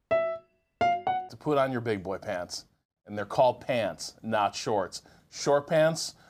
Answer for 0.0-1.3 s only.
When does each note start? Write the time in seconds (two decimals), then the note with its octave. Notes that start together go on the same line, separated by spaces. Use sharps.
0.11 E5
0.81 F5
1.07 F#5